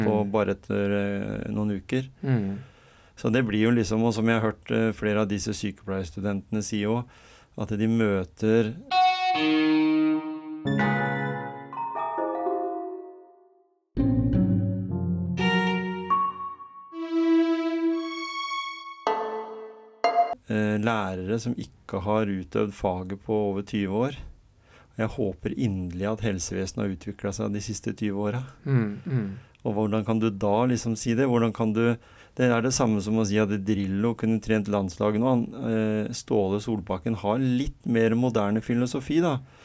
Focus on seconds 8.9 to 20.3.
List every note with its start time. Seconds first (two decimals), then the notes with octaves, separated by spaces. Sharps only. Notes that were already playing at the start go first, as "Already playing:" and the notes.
8.91 F#4
9.36 D#3
10.65 C#3 G#3 A6
10.79 A#2 G#4 B4
11.73 A#5 C6
11.95 A4 E5 G#5 A#5 D#6
12.18 E4 G#4 C5 D#5
12.34 E4 F5
12.46 F#4 G4 F5
13.97 A1 B2 C4 C#4
14.33 G#2 F#3
14.89 F#2 C3 F3
15.37 F2 F#3 F#4 A#4
16.10 C#6
16.90 E4
17.89 C#6
19.07 A3
20.04 F5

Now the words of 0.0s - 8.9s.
på bare etter eh, noen uker. Mm. Så det blir jo liksom, og som jeg har hørt eh, flere av disse sykepleierstudentene si òg, at de møter